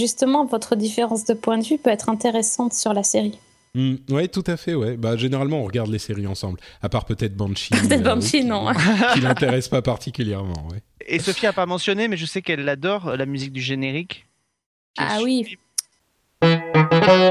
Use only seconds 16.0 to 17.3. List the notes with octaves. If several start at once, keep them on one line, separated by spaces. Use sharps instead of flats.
E3
D#3
E3
G#3
F#3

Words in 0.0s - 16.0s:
justement, votre différence de point de vue peut être intéressante sur la série. Hmm, oui, tout à fait, ouais. Bah, généralement, on regarde les séries ensemble, à part peut-être Banshee. peut-être euh, Banshee, non. qui l'intéresse pas particulièrement, ouais. Et Sophie a pas mentionné, mais je sais qu'elle adore la musique du générique. Ah oui.